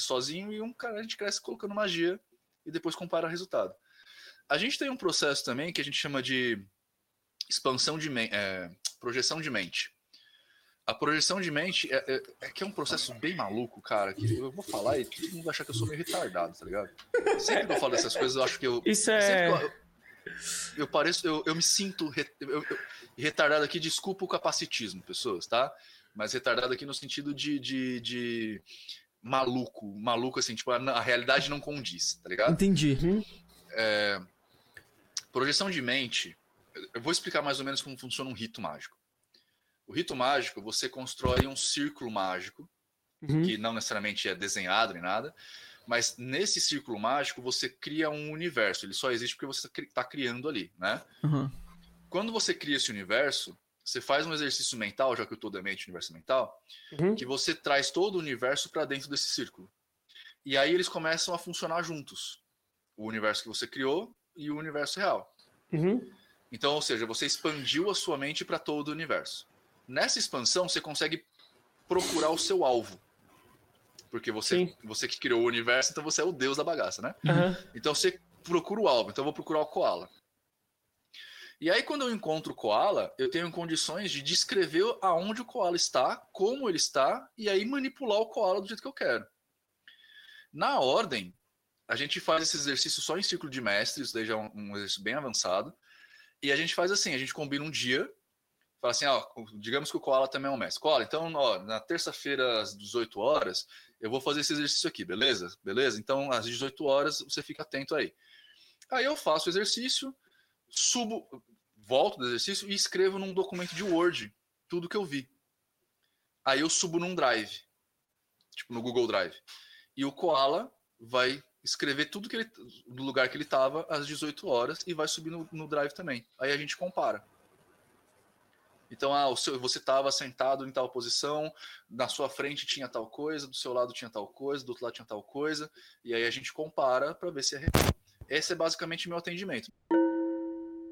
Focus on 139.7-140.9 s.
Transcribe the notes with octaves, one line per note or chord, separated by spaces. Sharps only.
E4 C5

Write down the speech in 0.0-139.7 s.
sozinho e um cara a gente cresce colocando magia e depois compara o resultado. A gente tem um processo também que a gente chama de expansão de mente, projeção de mente. A projeção de mente é, é- é que é um processo bem maluco, cara, que eu vou falar e todo mundo vai achar que eu sou meio retardado, tá ligado? Sempre que eu falo dessas coisas, eu acho que eu, Isso é. que eu, eu pareço, eu, eu me sinto re- eu- eu- retardado aqui, desculpa o capacitismo, pessoas, tá? Mas retardado aqui no sentido de, de, de maluco, maluco assim, tipo, a, a realidade não condiz, tá ligado? Entendi. Projeção de mente, eu vou explicar mais ou menos como funciona um rito mágico. O rito mágico, você constrói um círculo mágico, Uhum. que não necessariamente é desenhado nem nada, mas nesse círculo mágico você cria um universo, ele só existe porque você está criando ali, né? Aham. quando você cria esse universo, você faz um exercício mental, já que o todo é mente, universo mental, Uhum. que você traz todo o universo para dentro desse círculo. E aí eles começam a funcionar juntos. O universo que você criou e o universo real. Uhum. Então, ou seja, você expandiu a sua mente para todo o universo. Nessa expansão, você consegue procurar o seu alvo. Porque você, Sim. você que criou o universo, então você é o deus da bagaça, né? Aham. Então você procura o alvo. Então eu vou procurar o koala. E aí quando eu encontro o koala, eu tenho condições de descrever aonde o koala está, como ele está, e aí manipular o koala do jeito que eu quero. Na ordem, a gente faz esse exercício só em círculo de mestres, daí já é um, um exercício bem avançado. E a gente faz assim, a gente combina um dia, fala assim, ó, digamos que o koala também é um mestre. Koala, então, ó, na terça-feira às 18 horas, eu vou fazer esse exercício aqui, beleza? Beleza? Então, às 18 horas, você fica atento aí. Aí eu faço o exercício, subo, volto do exercício e escrevo num documento de Word tudo que eu vi. Aí eu subo num Drive, tipo no Google Drive. E o Koala vai escrever tudo que ele, do lugar que ele estava às 18 horas e vai subir no, no Drive também. Aí a gente compara. Então, ah, o seu, você estava sentado em tal posição, na sua frente tinha tal coisa, do seu lado tinha tal coisa, do outro lado tinha tal coisa, e aí a gente compara para ver se é real. Esse é basicamente meu atendimento.